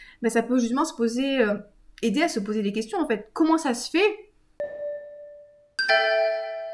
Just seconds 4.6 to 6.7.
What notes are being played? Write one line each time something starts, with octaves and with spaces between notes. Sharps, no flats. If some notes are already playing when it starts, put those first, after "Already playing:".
Already playing: D5
G6
A4 E5 G5 A6